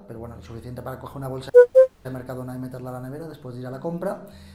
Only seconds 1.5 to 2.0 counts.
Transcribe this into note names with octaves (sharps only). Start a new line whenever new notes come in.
B4
C5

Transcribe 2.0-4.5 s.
de Mercadona y meterla a la nevera después de ir a la compra.